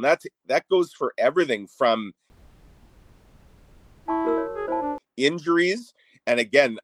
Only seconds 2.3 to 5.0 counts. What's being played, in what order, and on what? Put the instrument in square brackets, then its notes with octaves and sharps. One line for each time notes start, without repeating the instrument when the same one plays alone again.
[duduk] E4 [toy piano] A5 C#6
[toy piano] F#4 A#4 E6
C#5
[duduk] G#4
[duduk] E4 [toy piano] C5 A5
[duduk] D4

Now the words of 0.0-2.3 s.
that's that goes for everything from